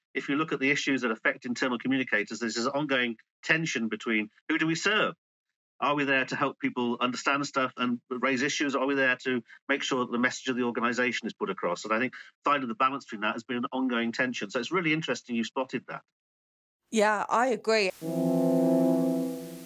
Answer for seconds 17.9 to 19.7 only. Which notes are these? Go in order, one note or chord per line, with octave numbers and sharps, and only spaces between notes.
E3 F3 C4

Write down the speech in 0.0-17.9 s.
if you look at the issues that affect internal communicators, there's this ongoing tension between who do we serve? Are we there to help people understand stuff and raise issues? Are we there to make sure that the message of the organization is put across? And I think finding the balance between that has been an ongoing tension. So it's really interesting you spotted that. Yeah, I agree.